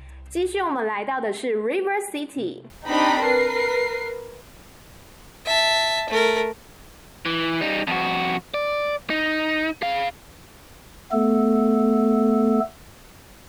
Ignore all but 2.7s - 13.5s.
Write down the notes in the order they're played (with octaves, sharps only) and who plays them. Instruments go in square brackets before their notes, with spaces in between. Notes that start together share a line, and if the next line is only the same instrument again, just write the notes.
[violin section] C4 D4 D#4 G4 A#5 B5
A#4 B4 C7
[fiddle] E5 A5
A3 A#4
[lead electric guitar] E3
G3 D#4
F2 F#4
D5
D#4
G#4 F5
[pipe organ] A3 B3 A4